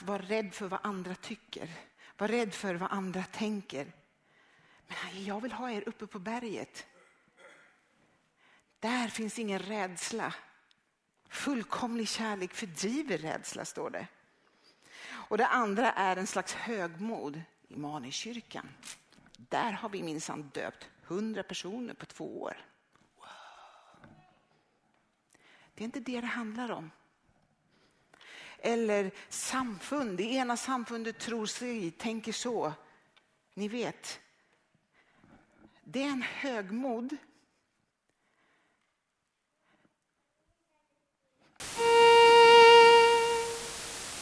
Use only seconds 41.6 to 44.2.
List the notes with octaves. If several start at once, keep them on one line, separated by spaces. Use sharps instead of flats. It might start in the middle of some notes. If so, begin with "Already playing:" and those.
A#4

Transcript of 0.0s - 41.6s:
vara rädd för vad andra tycker. Var rädd för vad andra tänker. Men jag vill ha er uppe på berget. Där finns ingen rädsla. Fullkomlig kärlek fördriver rädsla, står det. Och det andra är en slags högmod. i Manikyrkan. Där har vi minsann döpt hundra personer på två år. Det är inte det det handlar om. Eller samfund. Det ena samfundet tror sig, tänker så. Ni vet. Det är en högmod